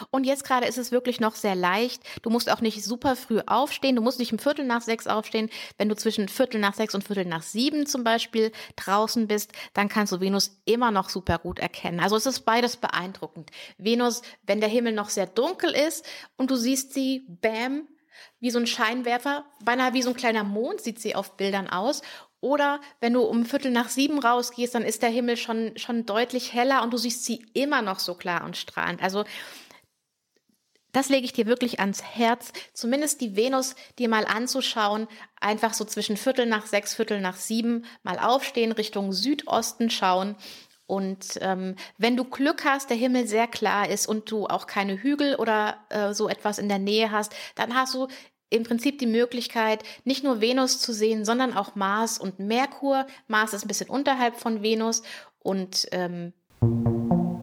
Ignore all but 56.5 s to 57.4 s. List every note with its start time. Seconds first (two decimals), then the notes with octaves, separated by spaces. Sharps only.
56.62 A#2
56.86 A#2
57.11 F3